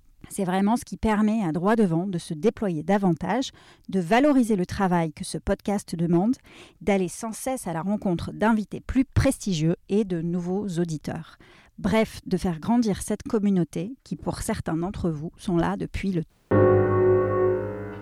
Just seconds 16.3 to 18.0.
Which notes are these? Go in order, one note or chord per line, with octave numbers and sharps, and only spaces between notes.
G#1 G2 F#4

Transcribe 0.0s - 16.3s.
C'est vraiment ce qui permet à droit devant de se déployer davantage, de valoriser le travail que ce podcast demande, d'aller sans cesse à la rencontre d'invités plus prestigieux et de nouveaux auditeurs. Bref, de faire grandir cette communauté qui, pour certains d'entre vous, sont là depuis le